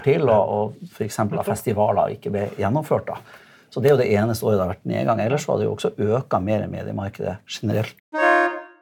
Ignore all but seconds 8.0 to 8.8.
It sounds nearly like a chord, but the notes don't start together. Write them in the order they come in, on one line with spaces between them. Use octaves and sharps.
D#4 C#5 F4